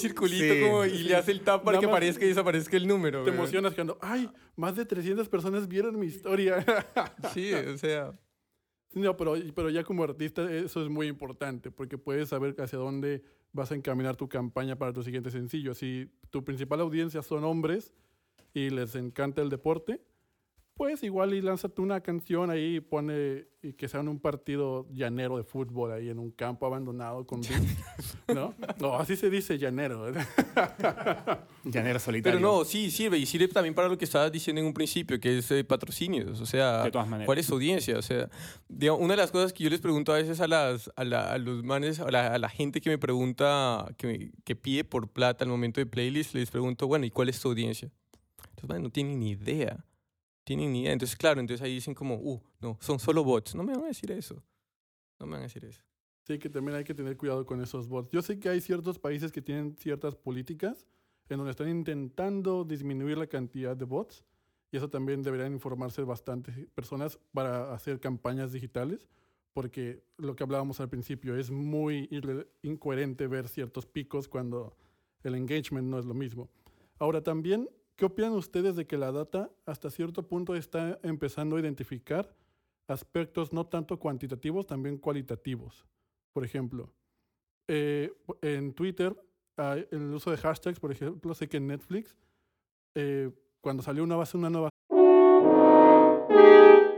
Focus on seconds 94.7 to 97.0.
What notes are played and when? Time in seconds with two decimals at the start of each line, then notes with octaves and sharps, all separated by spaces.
94.91 D4 E4 F#4
95.40 F2 B2 D3 D#4
96.29 A3 B3 D#4 G4 G#4